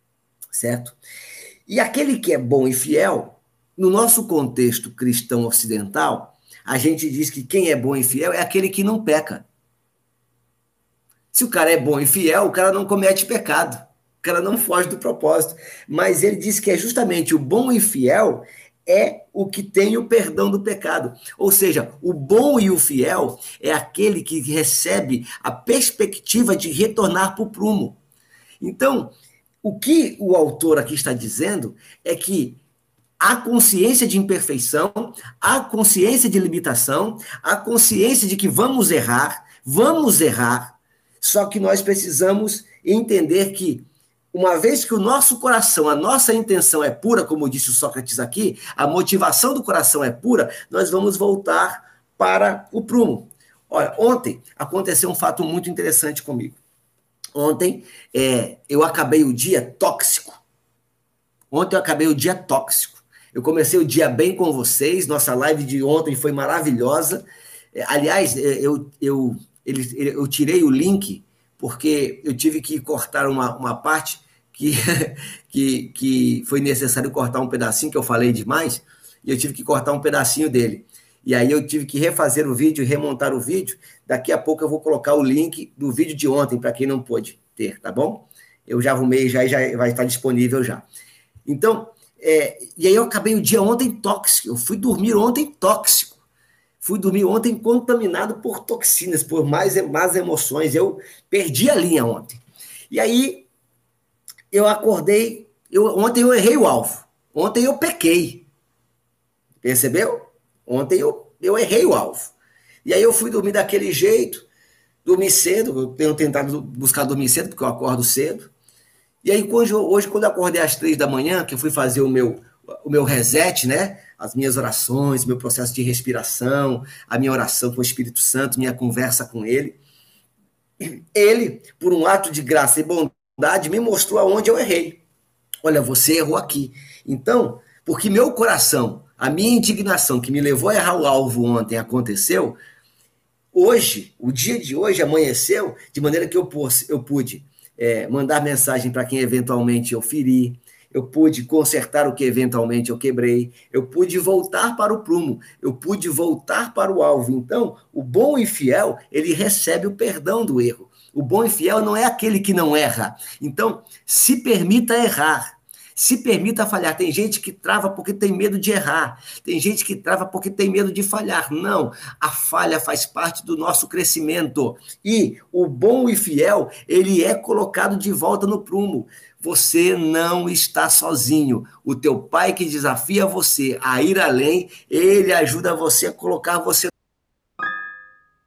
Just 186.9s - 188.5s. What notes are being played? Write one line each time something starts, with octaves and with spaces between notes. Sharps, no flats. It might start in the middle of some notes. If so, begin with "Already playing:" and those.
D#6 G#6 A6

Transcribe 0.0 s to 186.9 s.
Certo? E aquele que é bom e fiel, no nosso contexto cristão ocidental, a gente diz que quem é bom e fiel é aquele que não peca. Se o cara é bom e fiel, o cara não comete pecado. O cara não foge do propósito. Mas ele diz que é justamente o bom e fiel é o que tem o perdão do pecado. Ou seja, o bom e o fiel é aquele que recebe a perspectiva de retornar para o prumo. Então, o que o autor aqui está dizendo é que a consciência de imperfeição, a consciência de limitação, a consciência de que vamos errar, vamos errar, só que nós precisamos entender que uma vez que o nosso coração, a nossa intenção é pura, como disse o Sócrates aqui, a motivação do coração é pura, nós vamos voltar para o prumo. Olha, ontem aconteceu um fato muito interessante comigo. Ontem é, eu acabei o dia tóxico. Ontem eu acabei o dia tóxico. Eu comecei o dia bem com vocês, nossa live de ontem foi maravilhosa. É, aliás, é, eu, eu, ele, eu tirei o link porque eu tive que cortar uma, uma parte que, que, que foi necessário cortar um pedacinho, que eu falei demais, e eu tive que cortar um pedacinho dele. E aí eu tive que refazer o vídeo, remontar o vídeo. Daqui a pouco eu vou colocar o link do vídeo de ontem, para quem não pôde ter, tá bom? Eu já arrumei já já vai estar disponível já. Então, é, e aí eu acabei o dia ontem tóxico. Eu fui dormir ontem tóxico. Fui dormir ontem contaminado por toxinas, por mais más emoções. Eu perdi a linha ontem. E aí eu acordei. Eu, ontem eu errei o alvo. Ontem eu pequei. Percebeu? Ontem eu, eu errei o alvo. E aí eu fui dormir daquele jeito, dormi cedo. Eu tenho tentado buscar dormir cedo, porque eu acordo cedo. E aí, hoje, hoje quando eu acordei às três da manhã, que eu fui fazer o meu, o meu reset, né? as minhas orações, meu processo de respiração, a minha oração com o Espírito Santo, minha conversa com ele. Ele, por um ato de graça e bondade, me mostrou aonde eu errei. Olha, você errou aqui. Então, porque meu coração, a minha indignação que me levou a errar o alvo ontem aconteceu, hoje, o dia de hoje amanheceu de maneira que eu, eu pude é, mandar mensagem para quem eventualmente eu feri, eu pude consertar o que eventualmente eu quebrei, eu pude voltar para o prumo, eu pude voltar para o alvo. Então, o bom e fiel, ele recebe o perdão do erro. O bom e fiel não é aquele que não erra. Então, se permita errar. Se permita falhar. Tem gente que trava porque tem medo de errar. Tem gente que trava porque tem medo de falhar. Não. A falha faz parte do nosso crescimento. E o bom e fiel, ele é colocado de volta no prumo. Você não está sozinho. O teu pai que desafia você a ir além, ele ajuda você a colocar você